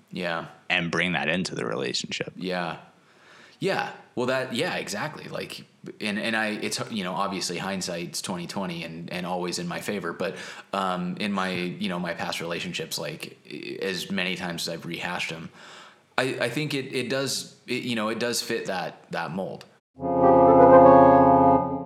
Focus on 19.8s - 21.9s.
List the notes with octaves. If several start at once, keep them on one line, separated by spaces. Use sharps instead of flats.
F2 C#3 F3
G4
A4
B4
C5
C#5